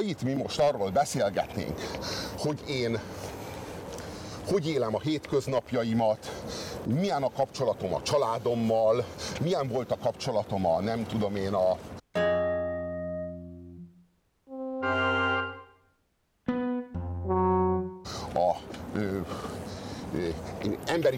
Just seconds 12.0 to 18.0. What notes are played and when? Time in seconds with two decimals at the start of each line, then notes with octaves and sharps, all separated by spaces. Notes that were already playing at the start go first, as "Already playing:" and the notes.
12.15 F2 G#4 D#5
14.49 C4
14.83 F#2 G4 C5 F6
16.48 B3
16.94 F2
17.26 F#3